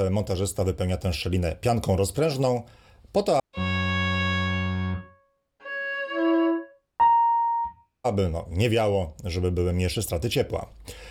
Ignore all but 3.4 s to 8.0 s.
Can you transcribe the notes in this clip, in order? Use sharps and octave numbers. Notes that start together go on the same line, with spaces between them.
F#2 C#5
C#5
E4
A#5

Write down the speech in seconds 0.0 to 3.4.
montażysta wypełnia tę szczelinę pianką rozprężną, po to,